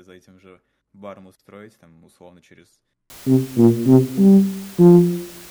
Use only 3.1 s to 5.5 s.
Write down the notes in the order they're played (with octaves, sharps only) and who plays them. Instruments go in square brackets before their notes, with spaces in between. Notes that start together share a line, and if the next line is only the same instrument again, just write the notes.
[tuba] C3
A#2
C3
G3
F3